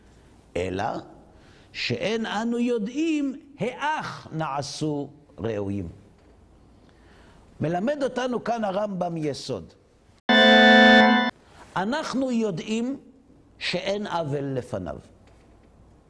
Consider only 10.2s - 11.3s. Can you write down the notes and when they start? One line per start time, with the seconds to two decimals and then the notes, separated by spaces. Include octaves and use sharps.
10.29 A3 B3 C5 F#5 A6